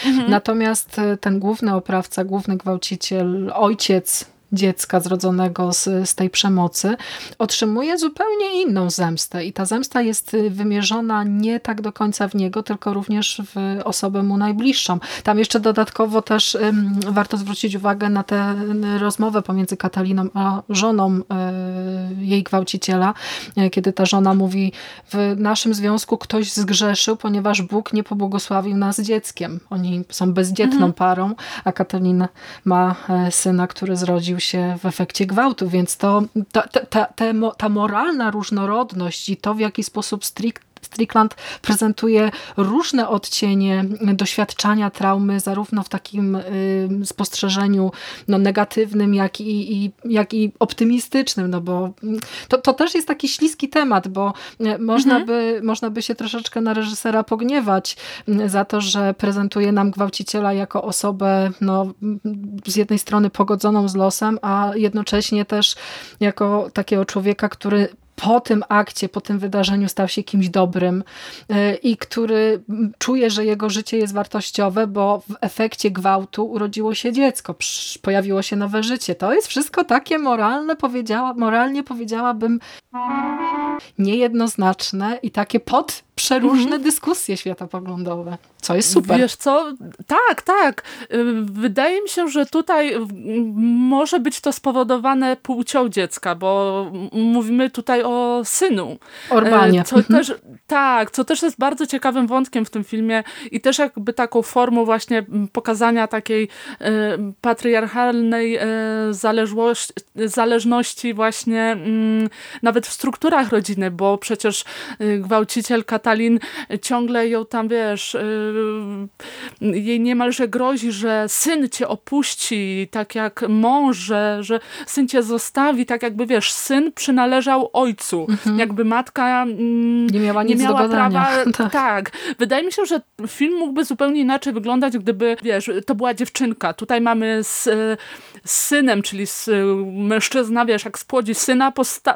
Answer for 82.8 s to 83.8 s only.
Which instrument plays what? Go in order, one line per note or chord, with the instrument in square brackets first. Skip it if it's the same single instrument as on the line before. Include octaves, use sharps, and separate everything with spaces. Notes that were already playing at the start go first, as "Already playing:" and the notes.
[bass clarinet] B3
C#4
D4
E4
D4